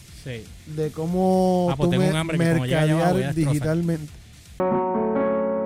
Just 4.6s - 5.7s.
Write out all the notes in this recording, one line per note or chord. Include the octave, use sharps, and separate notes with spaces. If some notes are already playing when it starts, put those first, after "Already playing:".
Already playing: F#3 C#4
F#3
A3
C#4